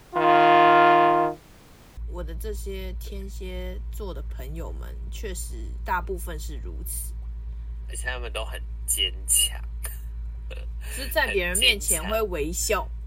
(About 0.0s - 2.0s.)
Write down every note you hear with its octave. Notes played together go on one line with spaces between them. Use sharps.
D#3 F4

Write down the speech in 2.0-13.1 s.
我的这些天蝎座的朋友们，确实大部分是如此，而且他们都很坚强，是在别人面前会微笑，